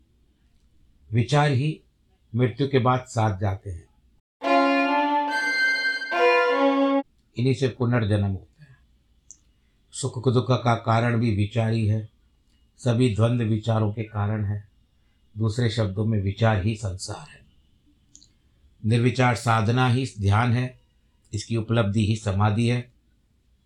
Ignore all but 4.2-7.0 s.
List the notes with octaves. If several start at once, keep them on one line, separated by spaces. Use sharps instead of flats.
C#4 F4
D4
G6 C7
F4 B4
C#4